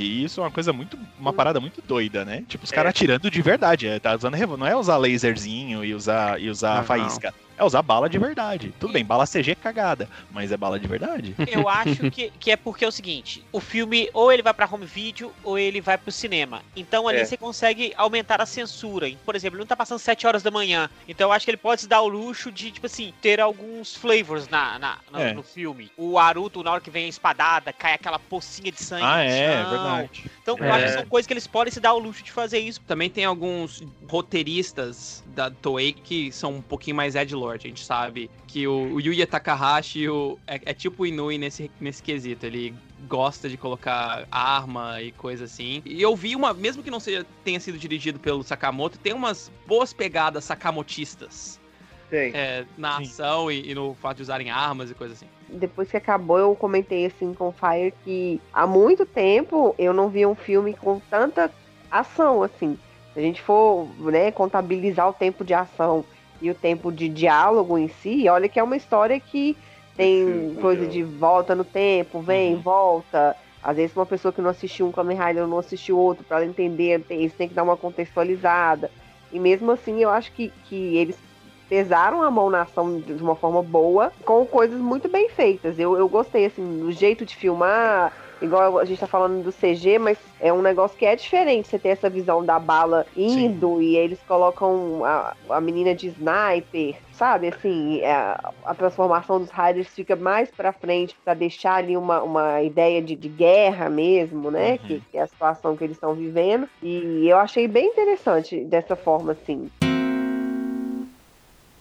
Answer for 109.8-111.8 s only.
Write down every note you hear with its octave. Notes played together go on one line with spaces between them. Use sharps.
A#3 C4 F#4 E5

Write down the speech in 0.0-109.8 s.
E isso é uma coisa muito. Uma parada muito doida, né? Tipo, os É. caras atirando de verdade. É, tá usando. Não é usar laserzinho e usar, e usar Não, faísca. É usar bala de verdade. Tudo bem, bala CG é cagada, mas é bala de verdade. Eu acho que, que é porque é o seguinte: o filme ou ele vai pra home video ou ele vai pro cinema. Então ali É. você consegue aumentar a censura. Por exemplo, ele não tá passando 7 horas da manhã. Então eu acho que ele pode se dar o luxo de, tipo assim, ter alguns flavors na, na- no, É. no filme. O Aruto, na hora que vem a espadada, cai aquela pocinha de sangue. Ah, é, é chão. verdade. Então eu É. acho que são coisas que eles podem se dar o luxo de fazer isso. Também tem alguns roteiristas da Toei que são um pouquinho mais edgelord, a gente sabe que o, o Yuya Takahashi o, é, é tipo o Inui nesse, nesse quesito, ele gosta de colocar arma e coisa assim. E eu vi uma, mesmo que não seja, tenha sido dirigido pelo Sakamoto, tem umas boas pegadas sakamotistas Tem. é, na Sim. ação e, e no fato de usarem armas e coisa assim. Depois que acabou, eu comentei assim com o Fire que há muito tempo eu não via um filme com tanta ação assim. Se a gente for né, contabilizar o tempo de ação e o tempo de diálogo em si, olha que é uma história que tem coisa de volta no tempo, vem, Uhum. volta. Às vezes uma pessoa que não assistiu um Kamen Rider não assistiu outro, para ela entender, tem, eles têm que dar uma contextualizada. E mesmo assim, eu acho que, que eles pesaram a mão na ação de uma forma boa, com coisas muito bem feitas. Eu, eu gostei, assim, do jeito de filmar, igual a gente tá falando do CG, mas é um negócio que é diferente você ter essa visão da bala indo e eles colocam a, a menina de sniper, sabe? Assim, é, a, a transformação dos Riders fica mais pra frente pra deixar ali uma, uma ideia de, de guerra mesmo, né? Uhum. Que, que é a situação que eles estão vivendo. E eu achei bem interessante dessa forma, assim.